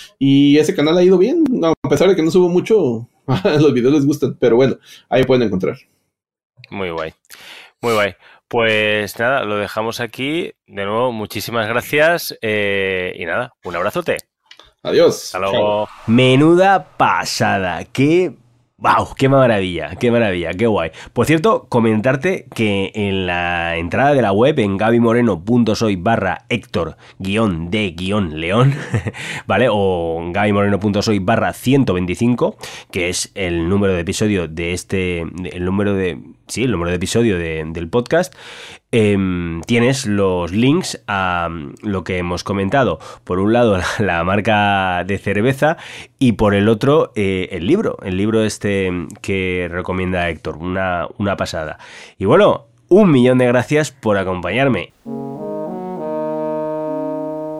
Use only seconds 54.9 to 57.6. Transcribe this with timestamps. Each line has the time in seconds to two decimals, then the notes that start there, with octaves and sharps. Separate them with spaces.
55.06 C#3 A#3
55.36 D#3 G#3
55.66 F#3 A#3
55.97 D#3
56.87 C#4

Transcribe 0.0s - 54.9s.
y ese canal ha ido bien, a pesar de que no subo mucho, los videos les gustan, pero bueno, ahí pueden encontrar. Muy guay, muy guay. Pues nada, lo dejamos aquí. De nuevo, muchísimas gracias. Eh, y nada, un abrazote. Adiós. Hasta luego. Menuda pasada. Qué ¡Wow! ¡Qué maravilla! ¡Qué maravilla! ¡Qué guay! Por cierto, comentarte que en la entrada de la web, en gabimoreno.soy barra Héctor guion de guion León, ¿vale? O gabimoreno.soy barra 125, que es el número de episodio de este, el número de, sí, el número de episodio del podcast, Em, tienes los links a mm, lo que hemos comentado. Por un lado, la, marca de cerveza y por el otro, eh, el libro. El libro este que recomienda Héctor. Una, una pasada. Y bueno, un millón de gracias por acompañarme.